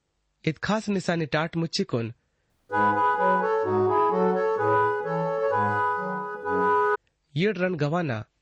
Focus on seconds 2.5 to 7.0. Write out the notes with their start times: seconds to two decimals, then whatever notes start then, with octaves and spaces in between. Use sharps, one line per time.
2.72 G#2 G#4 B4
2.94 G#4 B4
3.18 F#3 G#4 B4
3.41 A4 C#5
3.64 G#2 D#4 F#4
3.88 E4 G#4
4.11 F#3 F#4 A4
4.34 A4 C#5
4.58 A2 G#4 B4
5.04 E3 A4 C#5
5.41 C#5
5.50 G#2 G#4 B4
5.98 D#3 F#3
6.43 F#2 G#4 B4